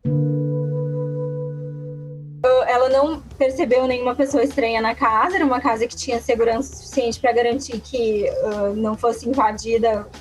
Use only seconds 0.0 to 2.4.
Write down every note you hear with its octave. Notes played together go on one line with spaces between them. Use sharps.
D3 A#3 B4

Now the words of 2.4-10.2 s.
ela não percebeu nenhuma pessoa estranha na casa. Era uma casa que tinha segurança suficiente para garantir que uh, não fosse invadida